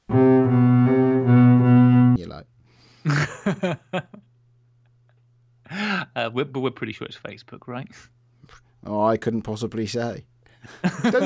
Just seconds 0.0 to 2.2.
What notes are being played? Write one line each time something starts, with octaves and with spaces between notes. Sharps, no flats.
C3
B2
C3
B2
B2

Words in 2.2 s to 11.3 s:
you like. uh, we're, but we're pretty sure it's Facebook, right? Oh, I couldn't possibly say. Don't